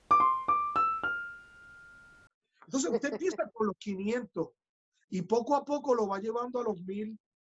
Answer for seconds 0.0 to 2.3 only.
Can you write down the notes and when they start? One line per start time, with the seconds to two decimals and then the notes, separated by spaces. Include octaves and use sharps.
0.11 D6
0.20 C6
0.48 D6
0.76 E6
1.04 F6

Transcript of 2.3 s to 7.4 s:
Entonces usted empieza con los 500 y poco a poco lo va llevando a los mil